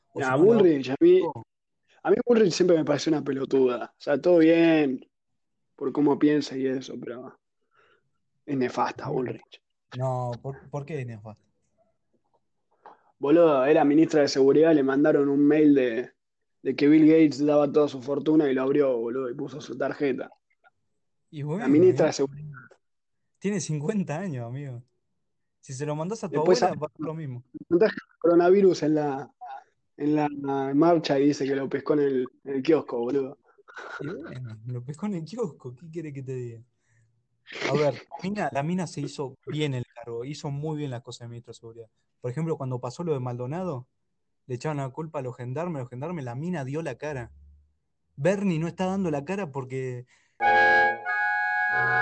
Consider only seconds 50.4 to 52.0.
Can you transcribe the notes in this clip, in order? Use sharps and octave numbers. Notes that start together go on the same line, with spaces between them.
A#2 F3 A3 F#5 G#5
F#5 G#5
C2 B2 G#3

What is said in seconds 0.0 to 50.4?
O si Nah, no, la. Bullrich, a mí, a mí Bullrich siempre me pareció una pelotuda. O sea, todo bien por cómo piensa y eso, pero es nefasta Bullrich. No, ¿por, por qué es nefasto? Boludo, era ministra de seguridad, le mandaron un mail de, de que Bill Gates daba toda su fortuna y lo abrió, boludo, y puso su tarjeta. Y La bueno, ministra ¿eh? de seguridad. Tiene 50 años, amigo. Si se lo mandás a tu Después abuela, va a ser lo mismo. El coronavirus en la, en la marcha y dice que lo pescó en el, en el kiosco, boludo. Y bueno, lo pescó en el kiosco. ¿Qué quiere que te diga? A ver, la mina, la mina se hizo bien el cargo, hizo muy bien las cosas de ministro de seguridad. Por ejemplo, cuando pasó lo de Maldonado, le echaban la culpa a los gendarmes, los gendarmes, la mina dio la cara. Bernie no está dando la cara porque,